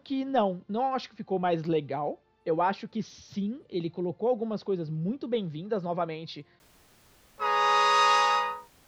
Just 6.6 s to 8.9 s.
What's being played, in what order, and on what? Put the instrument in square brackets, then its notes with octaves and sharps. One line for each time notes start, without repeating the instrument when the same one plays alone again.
[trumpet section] G#3 G#4 B4 C#5 A#5 D#6